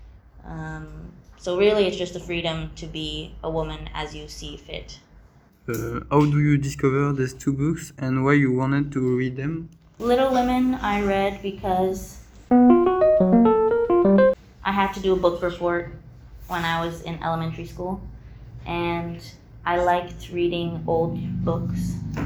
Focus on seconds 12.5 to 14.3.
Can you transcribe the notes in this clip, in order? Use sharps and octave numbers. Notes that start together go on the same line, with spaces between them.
B3
F4
F#4
D#5
F#3
A#3
A4
A#4
F4
G3
C5